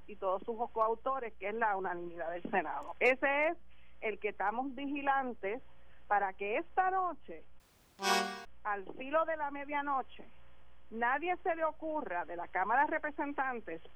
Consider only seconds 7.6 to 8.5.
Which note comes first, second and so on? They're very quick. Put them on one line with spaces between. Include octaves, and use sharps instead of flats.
G3 F#4 A#3